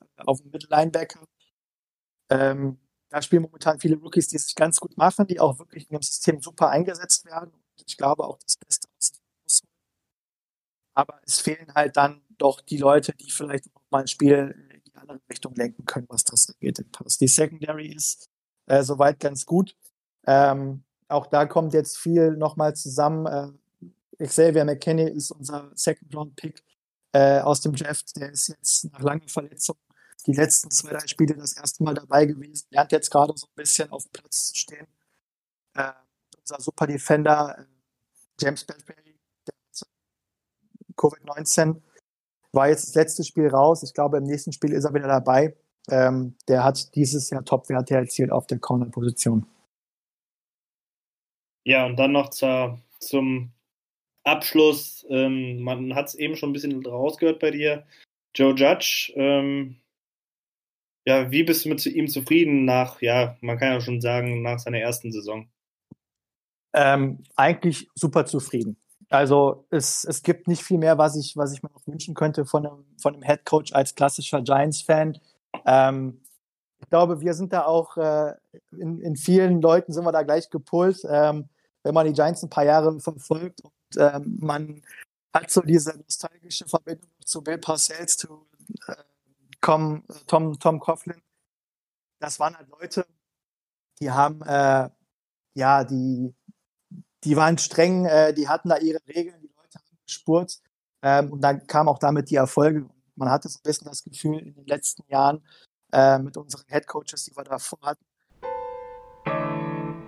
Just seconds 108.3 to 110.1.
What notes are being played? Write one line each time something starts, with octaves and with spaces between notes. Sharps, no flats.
B4 C5 A5
D3 E3 A3 C#5 D#5 D6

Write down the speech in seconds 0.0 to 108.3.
auf dem Middle-Linebacker. Ähm, da spielen momentan viele Rookies, die sich ganz gut machen, die auch wirklich in dem System super eingesetzt werden. Ich glaube auch das Beste aus aber es fehlen halt dann doch die Leute, die vielleicht auch mal ein Spiel in die andere Richtung lenken können, was das angeht. Die Secondary ist äh, soweit ganz gut. Ähm, auch da kommt jetzt viel nochmal zusammen. Äh, Xavier McKinney ist unser Second-Round-Pick äh, aus dem Draft. Der ist jetzt nach langer Verletzung die letzten zwei, drei Spiele das erste Mal dabei gewesen. Lernt jetzt gerade so ein bisschen auf dem Platz zu stehen. Äh, unser Super Defender äh, James Bradbury Covid-19. War jetzt das letzte Spiel raus. Ich glaube, im nächsten Spiel ist er wieder dabei. Ähm, der hat dieses Jahr Top-Werte erzielt auf der Corner-Position. Ja, und dann noch zur, zum Abschluss. Ähm, man hat es eben schon ein bisschen rausgehört bei dir. Joe Judge, ähm, ja, wie bist du mit ihm zufrieden nach, ja, man kann ja schon sagen, nach seiner ersten Saison? Ähm, eigentlich super zufrieden. Also es, es gibt nicht viel mehr, was ich, was ich mir noch wünschen könnte von einem, von einem Head Coach als klassischer Giants-Fan. Ähm, ich glaube, wir sind da auch äh, in, in vielen Leuten sind wir da gleich gepult. Ähm, wenn man die Giants ein paar Jahre verfolgt und ähm, man hat so diese nostalgische Verbindung zu Bill Parcells, zu äh, Tom, Tom, Tom Coughlin. Das waren halt Leute, die haben äh, ja die die waren streng, äh, die hatten da ihre Regeln, die Leute haben gespurt ähm, und dann kam auch damit die Erfolge. Man hatte so ein bisschen das Gefühl, in den letzten Jahren äh, mit unseren Headcoaches, die wir davor hatten,